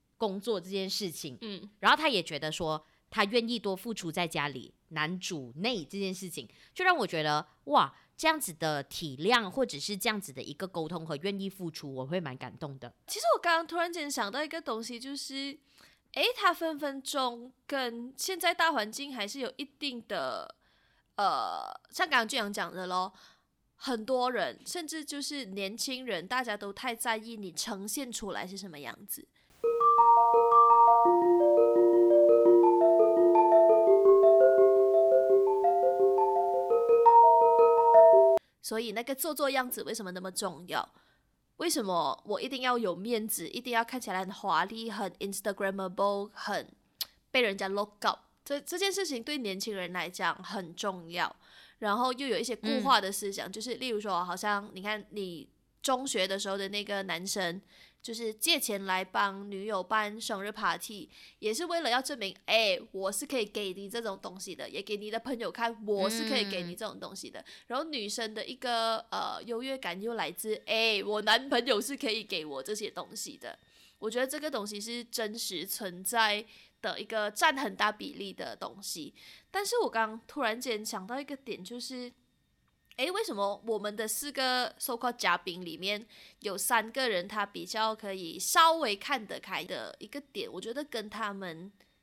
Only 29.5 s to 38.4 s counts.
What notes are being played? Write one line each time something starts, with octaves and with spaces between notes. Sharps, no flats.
A#4
D6
A#5
F5
A#4
D6
A#5
F5
F4
F4
D5
A#4
F4
F4
D5
A#4
F4
A5
E5
A4
F4
A5
E5
A4
G4
G4
E5
C5
G4
G4
E5
C5
G4
A5
F5
C5
G4
A5
F5
C5
A#4
A#4
A#5
E5
A#4
A#4
A#5
E5
G4